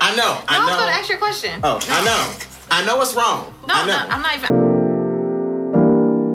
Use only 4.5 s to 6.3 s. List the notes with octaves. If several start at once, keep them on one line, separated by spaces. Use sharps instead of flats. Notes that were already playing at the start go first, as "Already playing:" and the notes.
Already playing: C3 F3 A#3 D4 A4
E3 G3 A#3 D4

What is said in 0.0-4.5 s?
I know. I know. I was know. going to ask your question. oh, I know. I know it's wrong. No, I know. no, I'm not even.